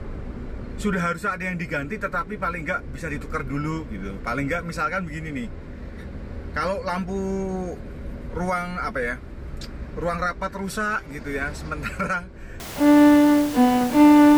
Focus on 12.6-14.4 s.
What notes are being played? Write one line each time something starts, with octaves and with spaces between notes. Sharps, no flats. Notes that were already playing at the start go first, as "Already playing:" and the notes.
D4
B3
D4